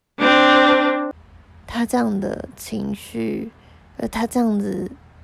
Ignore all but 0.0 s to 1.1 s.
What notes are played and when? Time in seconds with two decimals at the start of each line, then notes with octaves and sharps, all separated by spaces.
0.19 C4 D4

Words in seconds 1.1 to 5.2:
他这样的情绪，呃，他这样子